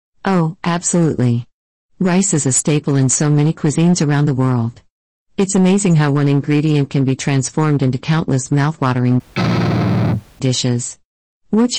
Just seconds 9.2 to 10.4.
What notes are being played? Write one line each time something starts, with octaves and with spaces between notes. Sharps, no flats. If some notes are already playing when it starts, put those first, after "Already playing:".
G2 A#2 D3 D#3 F3 F#3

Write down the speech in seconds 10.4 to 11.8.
dishes. What's